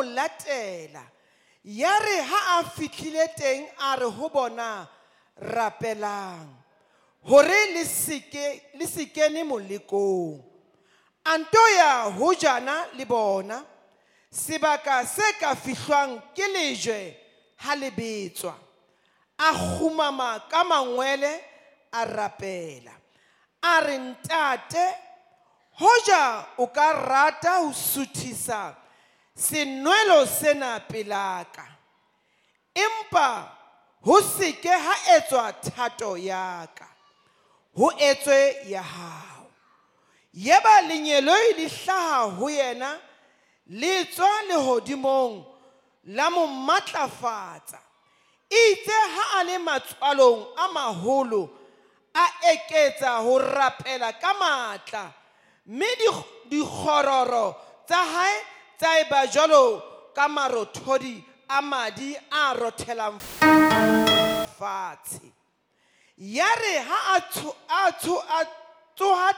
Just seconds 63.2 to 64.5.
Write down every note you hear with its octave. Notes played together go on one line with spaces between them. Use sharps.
D#4
A3
E5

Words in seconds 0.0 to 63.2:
latela. Ya re ha a fitlhile teng a re ho bona rapelang hore le seke le sekene molekong. A nto ya ho jana le bona sebaka se ka fihlwang ke lejwe ha le betswa a kgumama ka mangwele a rapela a re ntate hoja o ka rata ho suthisa senwelo sena pelaka empa ho se ke ha etswa thato ya ka. Ho etswe ya hao. Yeba lenyeloi le hlaha ho yena le tswa lehodimong la mo matlafatsa. Itse ha a le matswalong a maholo a eketsa ho rapela ka matla. Mme dikgororo tsa hae tsa eba jwalo ka marothodi a madi a rothelang